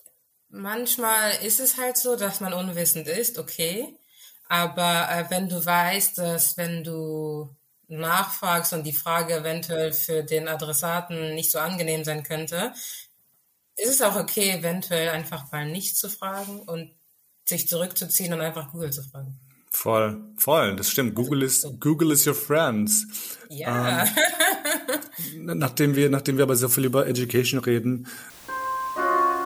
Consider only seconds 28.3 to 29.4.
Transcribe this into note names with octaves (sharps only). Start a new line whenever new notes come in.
C5
C#4 F4 F#4 D#5